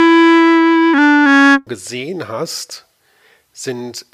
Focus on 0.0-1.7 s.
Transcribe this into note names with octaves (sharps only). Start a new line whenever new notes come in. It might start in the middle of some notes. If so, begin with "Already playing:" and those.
Already playing: E4
C#4
D4
C#4